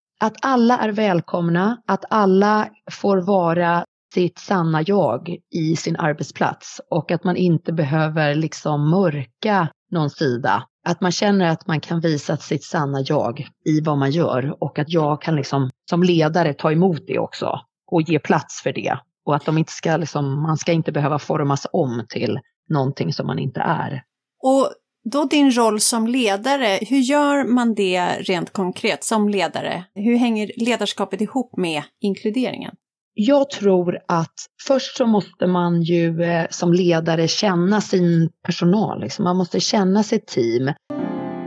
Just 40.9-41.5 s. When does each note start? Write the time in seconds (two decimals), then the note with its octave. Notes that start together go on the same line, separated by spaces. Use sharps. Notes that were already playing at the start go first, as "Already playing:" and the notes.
Already playing: C3 D4 D5
40.99 F3 G#3
41.17 C3